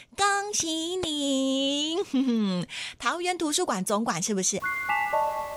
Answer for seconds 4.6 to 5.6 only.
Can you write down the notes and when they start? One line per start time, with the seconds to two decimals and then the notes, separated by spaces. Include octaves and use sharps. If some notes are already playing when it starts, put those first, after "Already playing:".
4.62 C#6 F#6 C7
4.89 G#5 A5 D6 B6 E7 F7
5.13 D5 D#5 A5 C#6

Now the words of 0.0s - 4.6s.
恭喜你！桃园图书馆总管是不是？